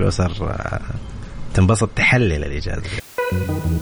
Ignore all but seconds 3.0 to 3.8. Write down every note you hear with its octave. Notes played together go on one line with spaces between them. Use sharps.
B4
F#2
D#3
E2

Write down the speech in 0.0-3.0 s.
الأسر آه، تنبسط تحلل الإجازة.